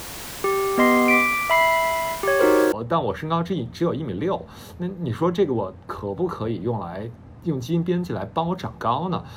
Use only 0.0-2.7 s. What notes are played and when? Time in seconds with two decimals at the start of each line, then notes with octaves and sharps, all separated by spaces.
0.44 G4
0.78 B3 G4 D#5 C6 C7
1.08 D6 B6 D7
1.50 E5 B5 C7
2.23 G4 C#5
2.39 D#4 F#4 A#4 C5